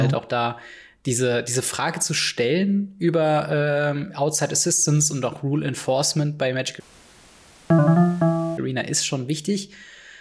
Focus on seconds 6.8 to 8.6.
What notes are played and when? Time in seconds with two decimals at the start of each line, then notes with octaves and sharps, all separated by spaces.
7.70 E3
7.79 D3
7.87 E3
7.96 F3
8.21 E3